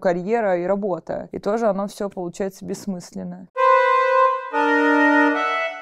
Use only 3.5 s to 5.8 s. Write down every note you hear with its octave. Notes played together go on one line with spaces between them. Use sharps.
B4 C5
D4 A#4 D#5
E5 F#5